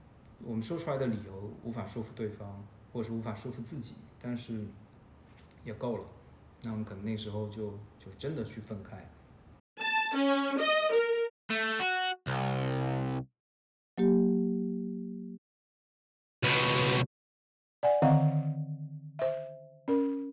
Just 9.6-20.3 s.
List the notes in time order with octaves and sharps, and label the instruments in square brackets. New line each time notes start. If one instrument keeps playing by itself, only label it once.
[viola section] A5
C#4
D#5
A#4
[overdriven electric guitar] A3
F#4
C2
[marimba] F#3 A#3 G4
[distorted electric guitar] C#2 B2
[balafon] D5 F#5 G#5
D3 D#3 C4 D#5 F5 F#5
C5 E5
C#4 A#4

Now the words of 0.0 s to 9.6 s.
我们说出来的理由无法说服对方，或者是无法说服自己，但是也够了，那我们可能那时候就就真的去分开。